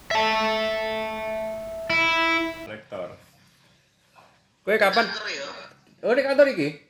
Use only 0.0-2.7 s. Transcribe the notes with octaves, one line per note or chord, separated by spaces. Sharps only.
E5 A5
E4